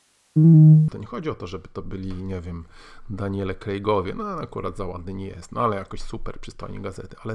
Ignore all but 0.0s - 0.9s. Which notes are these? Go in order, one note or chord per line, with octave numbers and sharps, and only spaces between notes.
D#3
E3
D#3